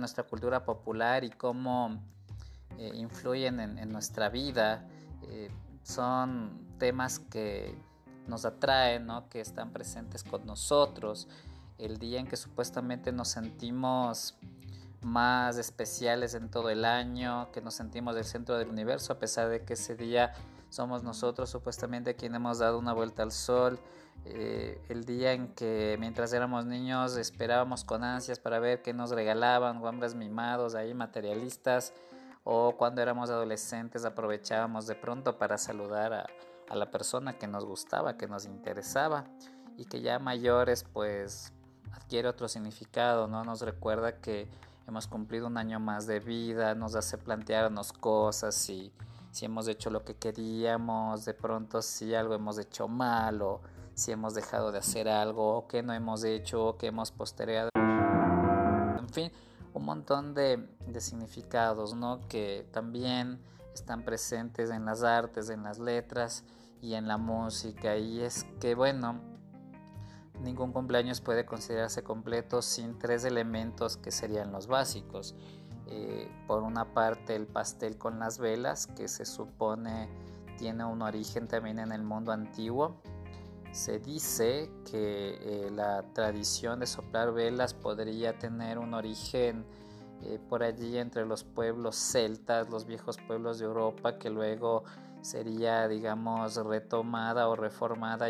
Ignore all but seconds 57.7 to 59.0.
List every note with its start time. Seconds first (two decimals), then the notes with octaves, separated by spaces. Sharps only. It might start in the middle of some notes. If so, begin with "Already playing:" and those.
57.75 A2
57.98 G2
58.13 F#2
58.21 F2
58.43 G2
58.66 G#2